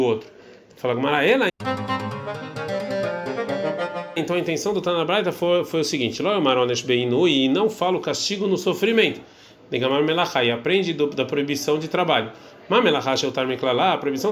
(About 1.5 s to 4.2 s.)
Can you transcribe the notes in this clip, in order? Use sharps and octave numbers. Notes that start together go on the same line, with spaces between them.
G#2
G2 C4
G#2
G2 C4
G#2
C#3
G#3
D#3
C4
D#3 C#4
G3 C4
G#3
C4
G3
F3 G#3
C3 G#3
A#3
C#3 G3
D#3
F3
F3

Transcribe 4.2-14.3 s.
então a intenção do Tanabraita foi, foi o seguinte: e não fala o castigo no sofrimento. Negamar melachá, e aprende do, da proibição de trabalho. Mas melachá sheutar miklalá, a proibição